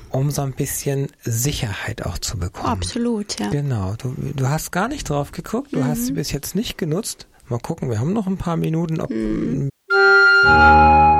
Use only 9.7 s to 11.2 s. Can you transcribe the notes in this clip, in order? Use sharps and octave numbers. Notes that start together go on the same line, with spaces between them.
G4 F6
D#2 G#5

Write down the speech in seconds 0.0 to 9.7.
um so ein bisschen Sicherheit auch zu bekommen. Absolut, ja. Genau. Du, du hast gar nicht drauf geguckt, du mhm. hast sie bis jetzt nicht genutzt. Mal gucken, wir haben noch ein paar Minuten, ob mhm.